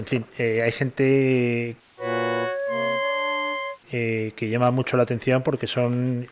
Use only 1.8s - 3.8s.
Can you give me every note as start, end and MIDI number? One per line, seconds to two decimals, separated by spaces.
2.00 2.43 46
2.00 2.55 66
2.00 2.43 71
2.00 3.72 73
2.69 2.95 48
2.69 2.95 58
2.69 3.74 84
3.01 3.52 62